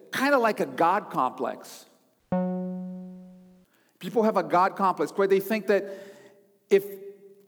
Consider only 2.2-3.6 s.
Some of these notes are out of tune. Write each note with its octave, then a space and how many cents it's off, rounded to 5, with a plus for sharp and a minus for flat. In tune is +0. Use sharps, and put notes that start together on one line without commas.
F#3 -20